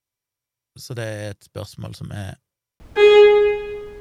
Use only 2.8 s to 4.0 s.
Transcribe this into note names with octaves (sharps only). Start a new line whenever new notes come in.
G#4